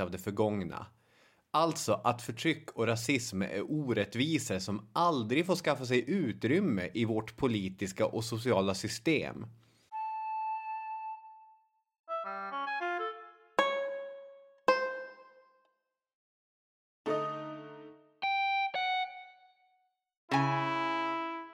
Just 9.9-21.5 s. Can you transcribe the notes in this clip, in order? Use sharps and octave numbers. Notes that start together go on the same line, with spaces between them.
A5
E5
G3
C#4
G#5
F4
A4
C#5
C5
D3 A3 D#4 A4 D#5
G5
F#5
C#3 E4 G#5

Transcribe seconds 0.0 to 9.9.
av det förgångna. Alltså att förtryck och rasism är orättvisor som aldrig får skaffa sig utrymme i vårt politiska och sociala system.